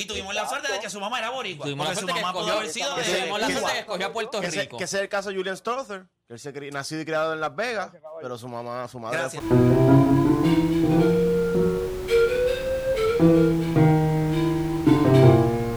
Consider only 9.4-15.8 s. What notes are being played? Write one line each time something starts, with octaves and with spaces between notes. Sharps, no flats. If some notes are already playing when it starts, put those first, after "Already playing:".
Already playing: E4
B2
C3
C#3
C#3
D3
E3 D#4
E4
D#3
E3 B4
F3 A#4
F#3
A#4
B4
C5
A4
A#4
E3 B4
A#4
E4
D#3 D#4
E4
D3 D#4
C3
E4
A#2